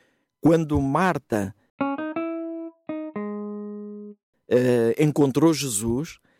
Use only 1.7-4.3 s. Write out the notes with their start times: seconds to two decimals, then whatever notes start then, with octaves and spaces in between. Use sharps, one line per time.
1.81 C#4
1.98 D#4
2.16 E4
2.89 D#4
3.16 G#3